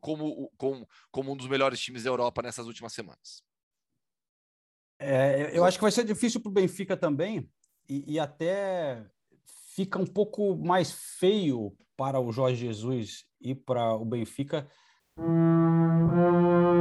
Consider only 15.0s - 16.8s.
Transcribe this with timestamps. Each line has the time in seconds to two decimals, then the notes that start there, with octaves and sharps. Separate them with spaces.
15.25 E3
16.12 F3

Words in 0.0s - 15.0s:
como, como, como um dos melhores times da Europa nessas últimas semanas. É, eu acho que vai ser difícil para o Benfica também, e, e, até fica um pouco mais feio para o Jorge Jesus e para o Benfica